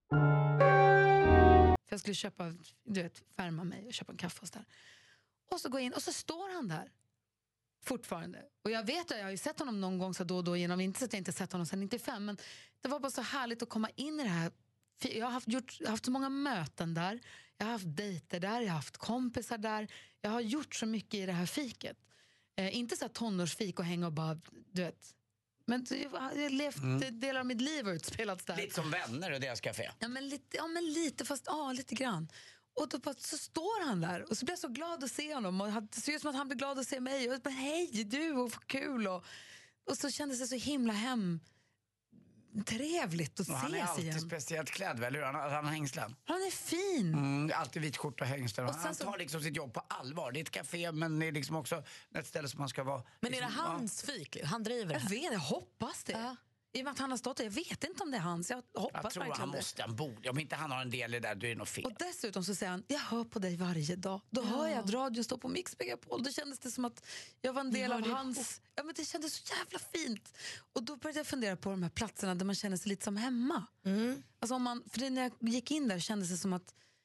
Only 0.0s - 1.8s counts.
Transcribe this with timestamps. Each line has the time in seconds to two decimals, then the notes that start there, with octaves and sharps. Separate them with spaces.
0.11 D3 D#4 G#4 A4 F6
0.60 G4 C#5 G5
1.24 E1 D#4 F#4